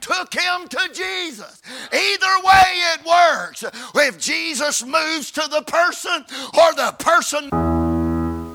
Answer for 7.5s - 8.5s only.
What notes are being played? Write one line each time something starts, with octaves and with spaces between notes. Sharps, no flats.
E2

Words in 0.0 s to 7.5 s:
took him to Jesus. Either way, it works. If Jesus moves to the person or the person